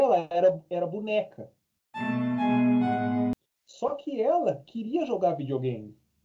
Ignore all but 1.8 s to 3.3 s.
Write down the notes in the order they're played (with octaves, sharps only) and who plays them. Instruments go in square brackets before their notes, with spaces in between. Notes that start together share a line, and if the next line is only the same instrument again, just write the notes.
[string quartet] B2 A3 A5
B2 G#3 B3 G#5
A2 G#3 B3 F#5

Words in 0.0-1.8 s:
ela era, era boneca.